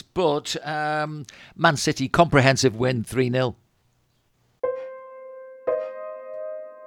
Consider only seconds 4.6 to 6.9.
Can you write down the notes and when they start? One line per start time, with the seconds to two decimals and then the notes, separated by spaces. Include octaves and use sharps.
4.63 C5
5.67 C5 D#5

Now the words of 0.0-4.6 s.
But um, Man City comprehensive win three 0